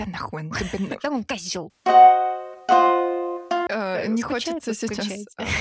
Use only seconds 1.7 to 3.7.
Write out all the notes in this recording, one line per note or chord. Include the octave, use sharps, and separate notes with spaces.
F#4 C5 D#5 F#5
F4 C5 D#5 F#5
F4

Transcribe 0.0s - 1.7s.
Да нахуй Да он козел.